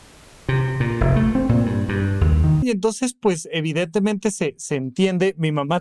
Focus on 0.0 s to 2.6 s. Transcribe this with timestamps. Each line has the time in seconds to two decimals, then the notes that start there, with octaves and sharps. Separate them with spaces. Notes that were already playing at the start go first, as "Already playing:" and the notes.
0.49 C3
0.80 A#2
1.01 F1
1.16 A3
1.35 C4
1.49 A#2
1.66 G2
1.89 G2
2.21 D#2
2.44 D#3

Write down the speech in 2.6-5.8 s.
Y entonces, pues evidentemente se, se entiende. Mi mamá